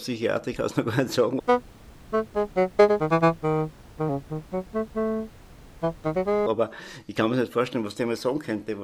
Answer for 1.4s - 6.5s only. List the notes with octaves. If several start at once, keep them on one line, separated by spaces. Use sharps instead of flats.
B3
A3
G#3
F#3
G#3
G#3
D#3
E3
E3
D#3
D#3
C#3
D#3
F#3
A3
A3
E3
D#3
F#3
G#3